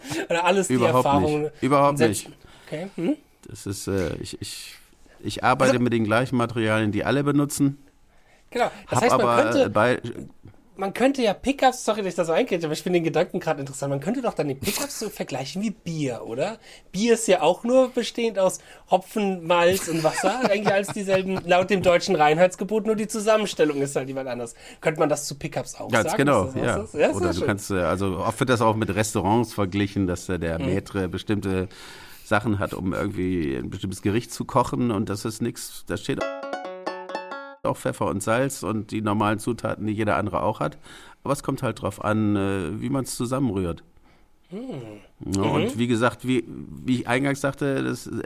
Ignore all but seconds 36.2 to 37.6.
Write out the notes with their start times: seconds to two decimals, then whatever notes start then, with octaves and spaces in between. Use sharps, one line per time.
36.21 C#4 E5
36.43 C#4
36.53 F#5
36.65 F#3
36.86 F#3 A5
37.09 F#3
37.15 A5
37.31 C#4